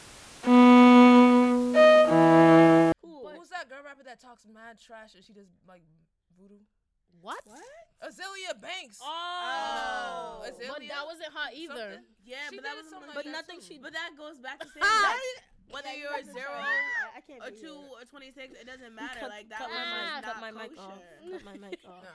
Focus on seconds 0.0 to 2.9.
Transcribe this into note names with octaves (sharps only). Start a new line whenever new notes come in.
B3
D#5
E3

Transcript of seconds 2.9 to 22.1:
Who? Who's that girl rapper that talks mad trash and she does like voodoo? What? What? Azealia Banks. Oh, No, Azealia. But that wasn't hot either. Something. Yeah, She but that was something like like but that nothing too. she. But that goes back to saying that whether you're a zero, I can't a two, here. or twenty six, it doesn't matter. Cut, like that cut was my mic, not cut my mic off. Cut my mic No, off.